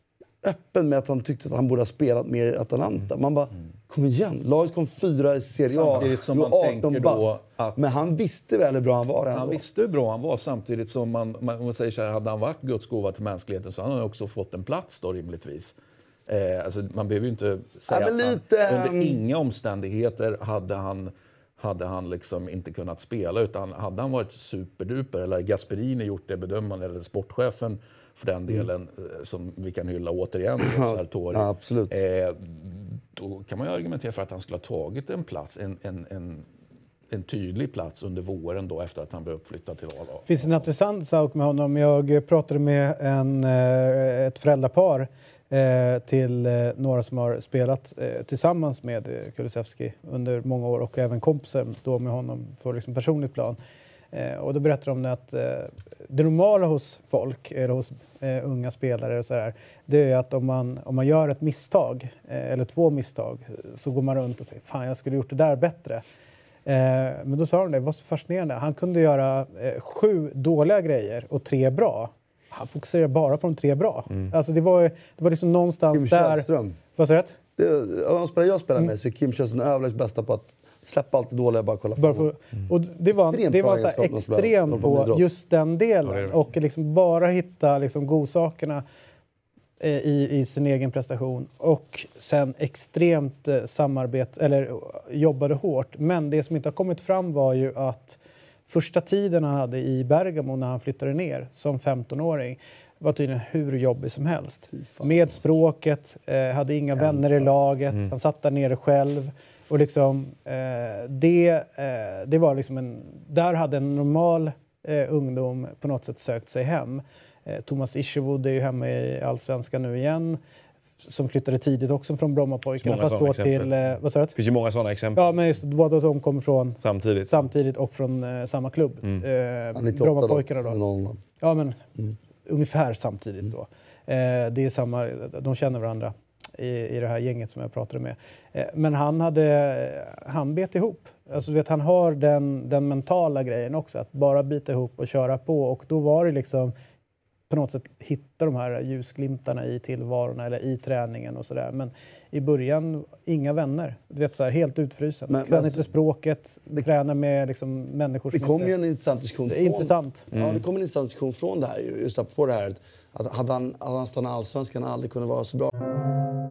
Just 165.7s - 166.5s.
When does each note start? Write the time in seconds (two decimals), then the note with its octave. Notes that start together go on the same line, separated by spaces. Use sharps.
165.73 B2
165.80 C3 C4
165.92 D3
166.01 C#3
166.22 C#3